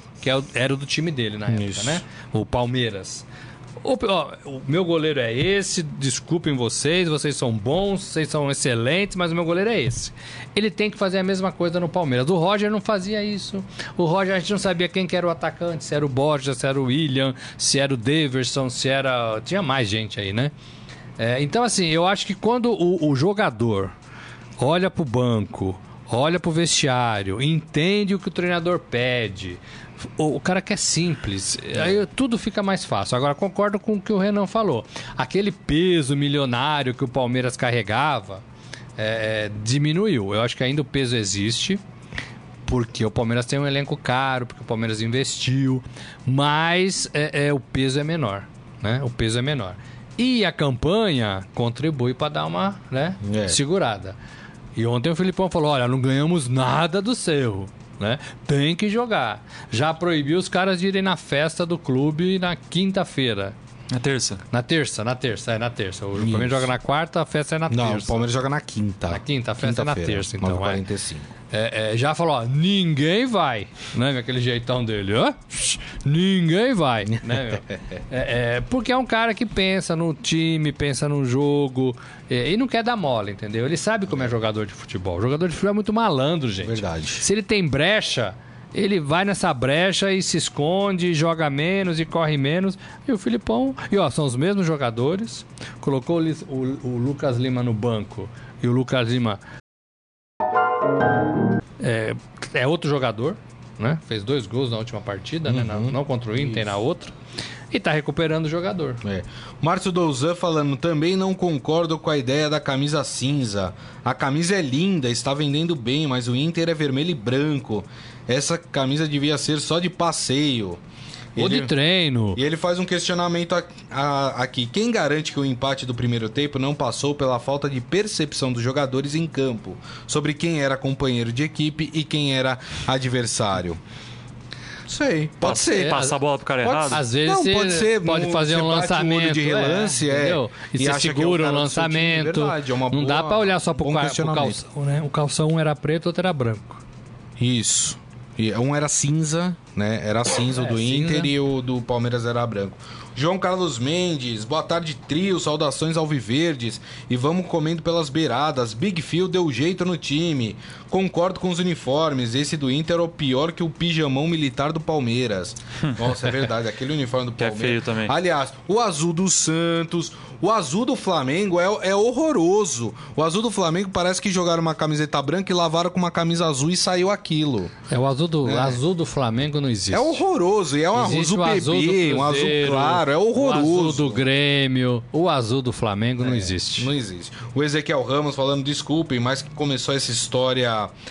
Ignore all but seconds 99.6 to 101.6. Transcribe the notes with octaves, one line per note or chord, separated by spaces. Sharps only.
D#5 F#5 A5
A4 B4 F#5 C6 D6 F6
C#3 A4 A#4 D#5 E5
D#1 B3 C#4 D#5 G#5 G6
D#4 A4
A#2 D#3 G3 A#3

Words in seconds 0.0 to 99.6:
que é era o do time dele na época, Isso. né? O Palmeiras. O, ó, o meu goleiro é esse, desculpem vocês, vocês são bons, vocês são excelentes, mas o meu goleiro é esse. Ele tem que fazer a mesma coisa no Palmeiras. O Roger não fazia isso. O Roger, a gente não sabia quem que era o atacante, se era o Borja, se era o William, se era o Daverson, se era. Tinha mais gente aí, né? É, então, assim, eu acho que quando o, o jogador olha pro banco, olha pro vestiário, entende o que o treinador pede. O, o cara quer simples. Aí tudo fica mais fácil. Agora, concordo com o que o Renan falou. Aquele peso milionário que o Palmeiras carregava é, é, diminuiu. Eu acho que ainda o peso existe. Porque o Palmeiras tem um elenco caro, porque o Palmeiras investiu, mas é, é, o peso é menor, né? O peso é menor. E a campanha contribui para dar uma né, É. segurada. E ontem o Filipão falou: olha, não ganhamos nada do Cerro. Né? Tem que jogar. Já proibiu os caras de irem na festa do clube na quinta-feira. Na terça. Na terça, na terça, é na terça. O Palmeiras joga na quarta, a festa é na Não, terça. o Palmeiras joga na quinta. Na quinta, a festa é na terça, então, 9h45. É, é, já falou, ó, ninguém vai, né? Aquele jeitão dele, ó, ninguém vai, né? É, é, porque é um cara que pensa no time, pensa no jogo é, e não quer dar mole, entendeu? Ele sabe como é jogador de futebol. O jogador de futebol é muito malandro, gente. Verdade. Se ele tem brecha, ele vai nessa brecha e se esconde, joga menos e corre menos. E o Filipão, e ó, são os mesmos jogadores. Colocou o- o Lucas Lima no banco e o Lucas Lima